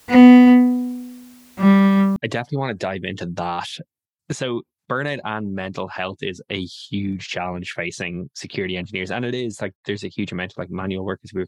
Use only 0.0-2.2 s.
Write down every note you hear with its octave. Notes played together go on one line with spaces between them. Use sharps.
B3
G3